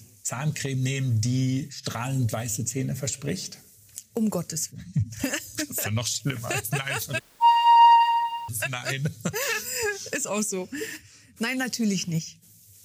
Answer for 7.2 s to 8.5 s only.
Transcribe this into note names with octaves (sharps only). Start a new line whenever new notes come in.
A#5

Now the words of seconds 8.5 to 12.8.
Nein. Ist auch so. Nein, natürlich nicht.